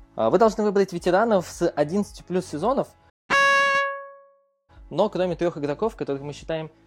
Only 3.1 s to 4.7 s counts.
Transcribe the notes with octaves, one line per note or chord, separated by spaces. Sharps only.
C#5